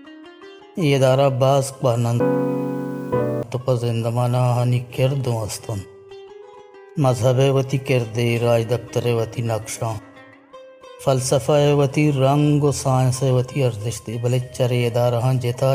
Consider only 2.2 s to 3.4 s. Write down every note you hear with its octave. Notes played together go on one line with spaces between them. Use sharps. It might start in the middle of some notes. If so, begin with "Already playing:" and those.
Already playing: C#3 F#3 B3 C#4 B4
B2 A3 B3 D4 B4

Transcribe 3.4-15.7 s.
تو پا زندمانہ ہانی کردوں استن۔ مذہب وتی کردے راج دفتر وتی نقشاں فلسفہ وتی رنگ و سائنس وتی ارزش دے بلے چرے ادارہاں جتا